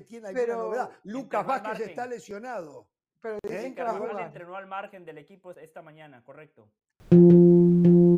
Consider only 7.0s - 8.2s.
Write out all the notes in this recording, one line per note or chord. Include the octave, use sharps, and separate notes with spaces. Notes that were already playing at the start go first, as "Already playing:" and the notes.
F3
F3
F3